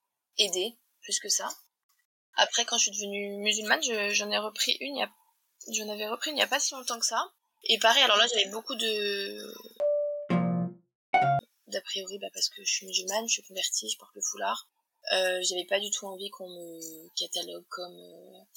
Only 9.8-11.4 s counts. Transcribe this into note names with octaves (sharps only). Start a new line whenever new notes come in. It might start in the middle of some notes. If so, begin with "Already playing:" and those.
Already playing: D5
C2 A#2 F3
F#5
C#3 F5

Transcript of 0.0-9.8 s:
aidé plus que ça après quand je suis devenue musulmane j'en ai repris une il j'en avais repris une il y a pas si longtemps que ça et pareil alors là j'avais beaucoup de